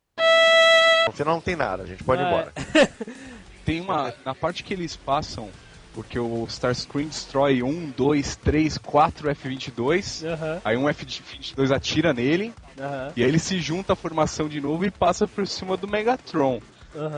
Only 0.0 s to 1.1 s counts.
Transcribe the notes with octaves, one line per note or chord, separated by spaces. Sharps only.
E5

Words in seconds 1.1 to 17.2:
No final não tem nada, a gente pode ir Ah, embora. Tem uma. Na parte que eles passam, porque o Starscream destrói um, dois, três, quatro F-22. Aham, Aí um F-22 atira nele, aham, e aí ele se junta à formação de novo e passa por cima do Megatron. Aham.